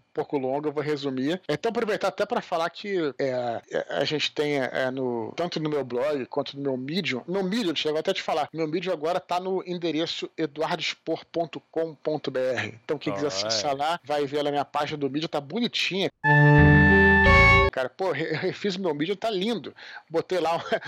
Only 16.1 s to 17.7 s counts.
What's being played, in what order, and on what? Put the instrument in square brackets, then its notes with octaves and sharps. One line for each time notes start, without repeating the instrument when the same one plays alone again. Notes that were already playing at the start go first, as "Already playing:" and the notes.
[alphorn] D3 [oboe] A5
[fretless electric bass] E2 G3
[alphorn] G4
[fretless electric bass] A1 E2 [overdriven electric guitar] C#5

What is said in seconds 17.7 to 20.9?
cara. Pô, eu refiz o meu Medium, tá lindo. Botei lá